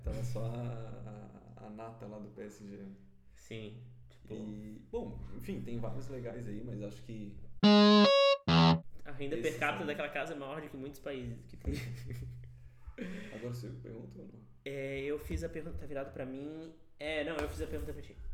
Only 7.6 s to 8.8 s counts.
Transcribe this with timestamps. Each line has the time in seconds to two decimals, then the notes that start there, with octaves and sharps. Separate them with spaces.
7.64 G#3
8.05 C#5
8.48 E2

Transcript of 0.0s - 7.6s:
Tava só a, a, a nata lá do PSG. Sim. Tipo, E, bom, enfim, tem vários legais aí, mas acho que.